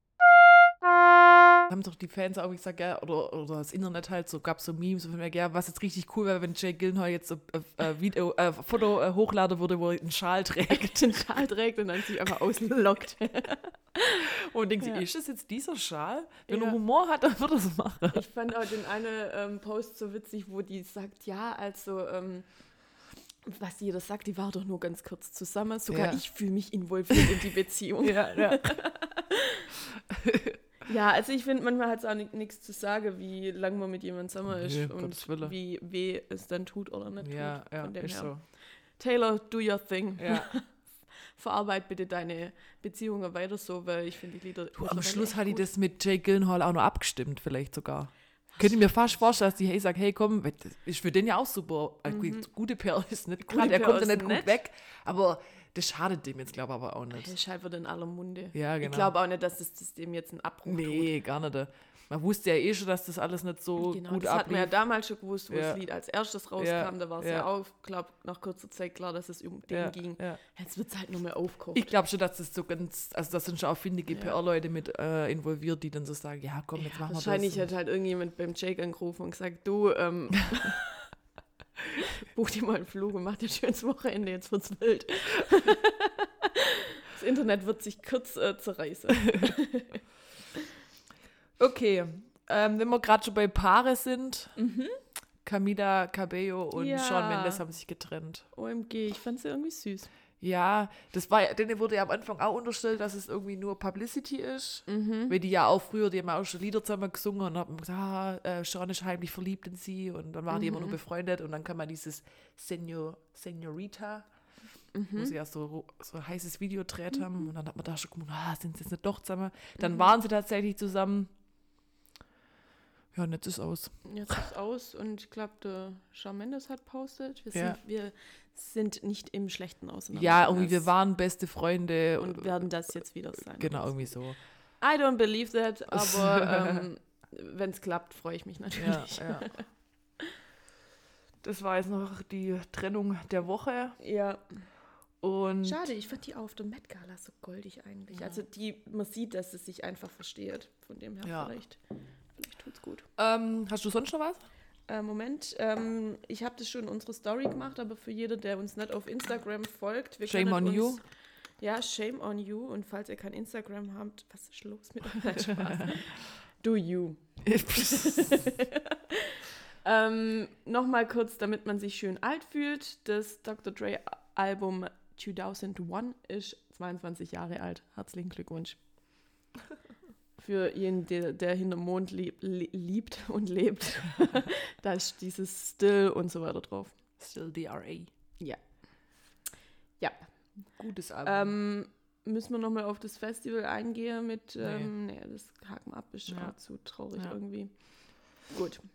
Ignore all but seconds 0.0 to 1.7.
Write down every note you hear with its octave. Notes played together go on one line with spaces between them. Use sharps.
F5
F4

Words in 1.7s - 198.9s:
haben doch die Fans auch gesagt, ja, oder, oder das Internet halt so, gab so Memes von mir, ja, was jetzt richtig cool wäre, wenn Jake Gyllenhaal jetzt so äh, äh, Video, äh, Foto äh, hochladen würde, wo er einen Schal trägt. den Schal trägt und dann sich einfach auslockt. Und denkt Ja. sie, ist das jetzt dieser Schal? Wenn Ja. er Humor hat, dann wird er es machen. Ich fand auch den einen ähm, Post so witzig, wo die sagt, ja, also, ähm, was jeder sagt, die war doch nur ganz kurz zusammen. Sogar Ja. ich fühle mich involviert in die Beziehung. ja. Ja, ja. also ich finde, manchmal hat es auch nichts zu sagen, wie lange man mit jemandem zusammen ist Nee, und wie weh es dann tut oder nicht Ja, tut. ja, Von dem ist her. so. Taylor, do your thing. Ja. Verarbeit bitte deine Beziehungen weiter so, weil ich finde die Lieder. Du, am Schluss hat die das mit Jake Gyllenhaal auch noch abgestimmt, vielleicht sogar. Könnte ich mir fast vorstellen, dass die hey sagt, hey komm, das ist für den ja auch super. Eine Gute PR ist nicht gerade, er PR kommt ja ist nicht gut nett. weg, aber das schadet dem jetzt, glaube ich, aber auch Das nicht. ist halt wieder in aller Munde. Ja, Ich genau. glaube auch nicht, dass das, das dem jetzt einen Abbruch tut. Nee, gar nicht. Man wusste ja eh schon, dass das alles nicht so Genau, gut das hat man ja ablief. damals schon gewusst, wo Ja. das Lied als erstes rauskam. Ja, Da war es ja, ja. auch, glaube nach kurzer Zeit klar, dass es um den ging. Jetzt wird es halt nur mehr aufgekocht. Ich glaube schon, dass das so ganz, also da sind schon auch findige. PR-Leute mit äh, involviert, die dann so sagen, ja komm, jetzt machen wir das. Wahrscheinlich hat halt irgendjemand beim Jake angerufen und gesagt, du, ähm, buch dir mal einen Flug und mach dir ein schönes Wochenende, jetzt wird's wild. das Internet wird sich kurz äh, zerreißen. Okay, ähm, wenn wir gerade schon bei Paare sind, Camila Cabello und Mhm. Ja. Shawn Mendes haben sich getrennt. OMG, ich fand sie irgendwie süß. Ja, das war, denen wurde ja am Anfang auch unterstellt, dass es irgendwie nur Publicity ist. Mhm. Weil die ja auch früher, die haben auch schon Lieder zusammen gesungen und haben gesagt, ah, äh, Sean ist heimlich verliebt in sie und dann waren die immer Mhm. nur befreundet und dann kann man dieses Senior, Senorita wo sie ja so, so ein heißes Video gedreht haben. Und dann hat man da schon gedacht, ah, sind sie jetzt nicht doch zusammen? Dann waren sie tatsächlich zusammen. Ja, und jetzt ist aus. Jetzt ist aus und ich glaube, der Shawn Mendes hat postet. Wir, Ja. sind, wir sind nicht im Schlechten auseinander. Ja, irgendwie, wir waren beste Freunde. Und werden das jetzt wieder sein. genau, irgendwie so. I don't believe that, aber ähm, wenn es klappt, freue ich mich Ja, natürlich. ja. Das war jetzt noch die Trennung der Woche. Ja. Und Schade, ich fand die auf der Met Gala so goldig eigentlich. Also die, man sieht, dass es sich einfach versteht. Von dem her Ja. vielleicht, vielleicht tut's gut. ähm, hast du sonst noch was? Äh, Moment, ähm, ich habe das schon in unsere Story gemacht, aber für jeder, der uns nicht auf Instagram folgt, wir Shame on uns, you. Ja, shame on you. Und falls ihr kein Instagram habt, was ist los mit euch? Spaß. Do you. Ähm, Nochmal kurz, damit man sich schön alt fühlt. Das Dr. Dre Album 2001 ist 22 Jahre alt. Herzlichen Glückwunsch. Für jeden, der, der hinterm Mond lieb, li- liebt und lebt. da ist dieses Still und so weiter drauf. Still DRA. Ja. Ja. Gutes Album. Ähm, müssen wir nochmal auf das Festival eingehen mit, ähm, nee, das haken ab, ist Ja. auch zu traurig Ja. irgendwie. Gut.